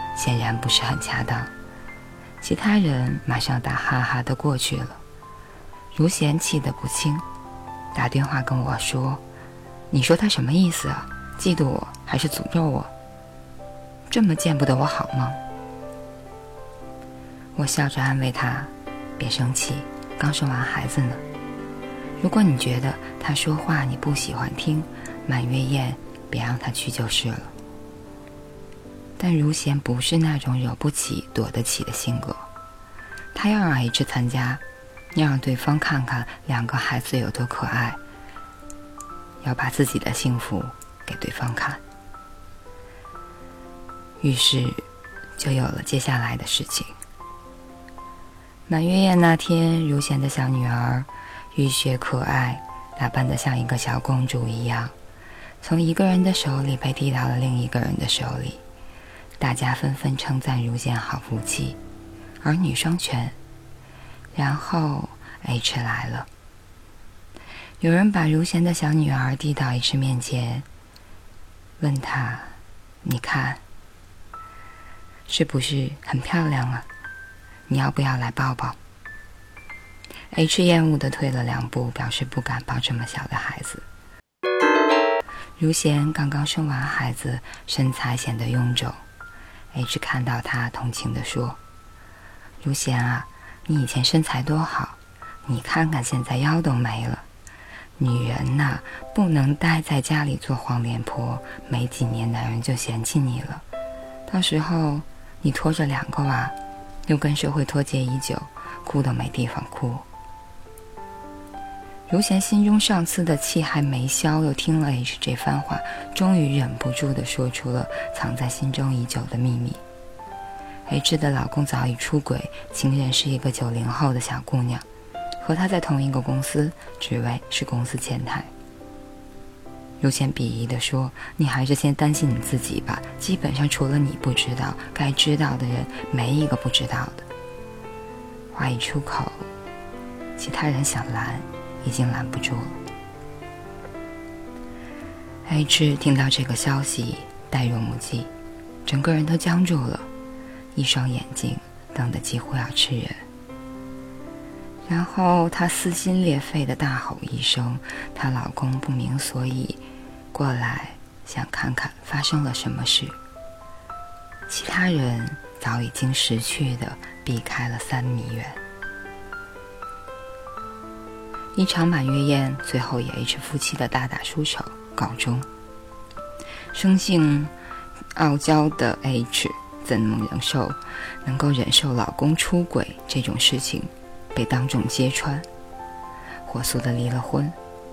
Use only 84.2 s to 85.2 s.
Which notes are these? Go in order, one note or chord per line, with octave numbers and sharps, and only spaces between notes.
F#4 B4 D5
D4 D#4 A#4 A5 C6 C7
A4 E5
A#4 C#5 E5 G5 A#5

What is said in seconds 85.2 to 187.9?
如贤刚刚生完孩子，身材显得臃肿。H 看到她，同情地说：“如贤啊，你以前身材多好，你看看现在腰都没了。女人呐，不能待在家里做黄脸婆，没几年男人就嫌弃你了。到时候你拖着两个娃，又跟社会脱节已久，哭都没地方哭。” 如贤心中上次的气还没消，又听了 H 这番话，终于忍不住地说出了藏在心中已久的秘密。H 的老公早已出轨，情人是一个九零后的小姑娘，和他在同一个公司，职位是公司前台。如贤鄙夷地说：“你还是先担心你自己吧，基本上除了你不知道，该知道的人没一个不知道的。”话一出口，其他人想拦，已经拦不住了。H 听到这个消息，呆若木鸡，整个人都僵住了，一双眼睛瞪得几乎要吃人。然后她撕心裂肺的大吼一声，她老公不明所以。过来，想看看发生了什么事。其他人早已经识趣的避开了三米远。一场满月宴最后以 H 夫妻的大打出手 告终。生性 傲娇的 H 怎能忍受能够忍受老公出轨这种事情被当众揭穿，火速的离了婚。